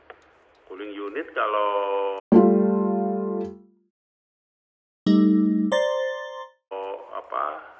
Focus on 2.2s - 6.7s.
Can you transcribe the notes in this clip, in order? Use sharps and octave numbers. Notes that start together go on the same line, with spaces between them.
G3 A3 F4
G3 A3 D#4
C5 D5 A#5 C6 A6